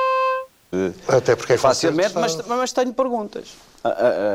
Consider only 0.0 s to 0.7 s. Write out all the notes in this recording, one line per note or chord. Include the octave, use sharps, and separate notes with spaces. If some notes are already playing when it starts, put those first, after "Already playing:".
Already playing: C5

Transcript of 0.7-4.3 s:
eh, Até porque é facilmente, mas, mas tenho perguntas. Ah, ah,